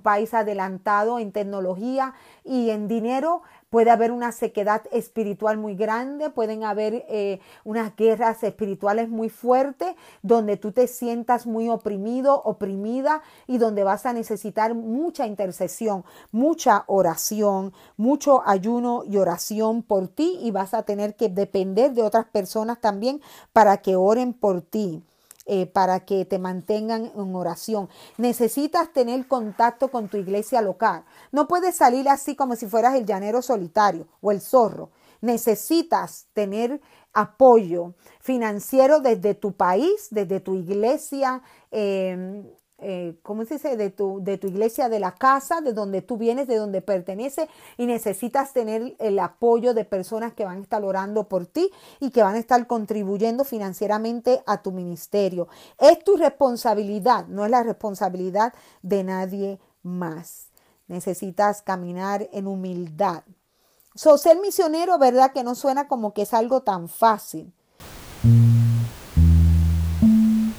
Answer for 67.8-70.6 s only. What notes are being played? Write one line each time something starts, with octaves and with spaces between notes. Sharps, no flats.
A#2
E2
A3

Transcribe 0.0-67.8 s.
país adelantado en tecnología y en dinero, puede haber una sequedad espiritual muy grande, pueden haber eh, unas guerras espirituales muy fuertes, donde tú te sientas muy oprimido, oprimida y donde vas a necesitar mucha intercesión, mucha oración, mucho ayuno y oración por ti y vas a tener que depender de otras personas también para que oren por ti. Eh, para que te mantengan en oración. Necesitas tener contacto con tu iglesia local. No puedes salir así como si fueras el llanero solitario o el zorro. Necesitas tener apoyo financiero desde tu país, desde tu iglesia, eh, eh, ¿cómo se dice? De tu, de tu iglesia, de la casa, de donde tú vienes, de donde perteneces y necesitas tener el apoyo de personas que van a estar orando por ti y que van a estar contribuyendo financieramente a tu ministerio. Es tu responsabilidad, no es la responsabilidad de nadie más. Necesitas caminar en humildad. So, ser misionero, ¿verdad? Que no suena como que es algo tan fácil.